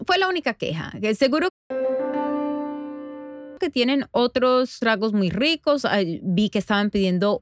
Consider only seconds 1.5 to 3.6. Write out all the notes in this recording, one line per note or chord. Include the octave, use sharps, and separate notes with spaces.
C4
C4
D4
D4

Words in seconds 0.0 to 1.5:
fue la única queja. Seguro